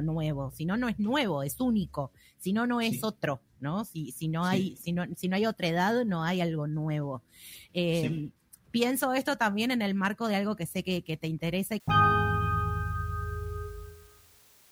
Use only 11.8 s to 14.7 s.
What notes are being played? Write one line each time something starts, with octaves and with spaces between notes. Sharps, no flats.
G#1 E2 G#4 D#6 G6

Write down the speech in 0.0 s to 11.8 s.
nuevo. Si no, no es nuevo, es único. Si no, no es Sí. otro, ¿no? Si, si no hay, Sí. si no, si no hay otra edad, no hay algo nuevo. Eh, Sí. Pienso esto también en el marco de algo que sé que, que te interesa y